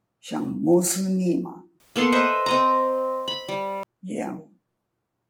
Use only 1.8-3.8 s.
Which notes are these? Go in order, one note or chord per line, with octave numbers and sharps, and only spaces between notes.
A#3 B3 A4 C6
B4 C5 D#5 E5
C4 D#5 A#5
B5
G3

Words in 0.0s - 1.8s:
像摩斯密码